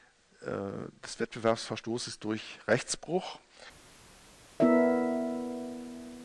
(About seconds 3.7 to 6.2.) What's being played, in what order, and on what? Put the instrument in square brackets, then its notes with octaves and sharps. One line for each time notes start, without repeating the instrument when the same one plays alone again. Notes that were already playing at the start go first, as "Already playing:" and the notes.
[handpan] B3 E4 A#4 D5 E5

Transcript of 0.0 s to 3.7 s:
äh, des Wettbewerbsverstoßes durch Rechtsbruch.